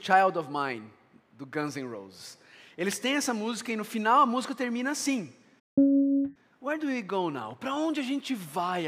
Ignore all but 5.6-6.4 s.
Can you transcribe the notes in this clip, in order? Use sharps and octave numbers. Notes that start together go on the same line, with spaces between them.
C#4